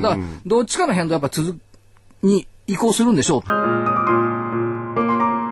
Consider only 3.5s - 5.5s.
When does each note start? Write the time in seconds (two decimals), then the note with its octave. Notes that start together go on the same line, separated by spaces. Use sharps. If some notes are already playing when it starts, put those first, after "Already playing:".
Already playing: G#3 D#6 F6 G6
3.64 A#2
3.86 D#6
3.96 D6
4.07 A#2 C6 D#6
4.52 A#2
4.96 A#3 D6
5.09 C6
5.20 A#5 D6